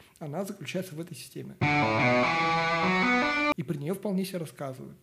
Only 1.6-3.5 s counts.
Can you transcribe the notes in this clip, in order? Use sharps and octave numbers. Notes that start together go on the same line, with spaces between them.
D3
A2
D3
B2
E3
F#3
B3
D4